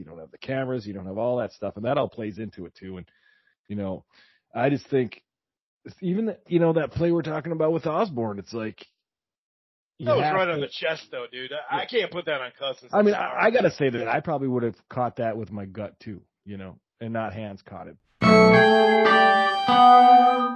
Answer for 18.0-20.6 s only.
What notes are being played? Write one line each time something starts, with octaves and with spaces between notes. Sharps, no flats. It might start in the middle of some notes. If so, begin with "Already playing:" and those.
B1 A3 E5 C#6
G#4 G5
G4 D5 G5
B3 F#5